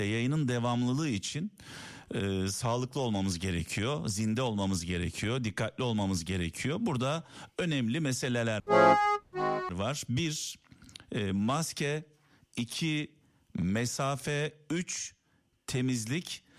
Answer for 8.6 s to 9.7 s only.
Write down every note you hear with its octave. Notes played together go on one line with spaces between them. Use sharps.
A2 F3 A3 C#4 G#4
D#3 G#3 C4 F#4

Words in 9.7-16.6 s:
var. Bir, e, maske, iki, mesafe, üç, temizlik,